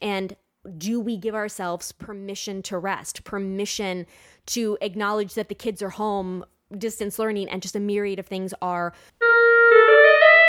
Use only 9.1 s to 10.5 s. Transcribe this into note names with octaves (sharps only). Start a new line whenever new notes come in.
A#4
A4
D5
D#5
E5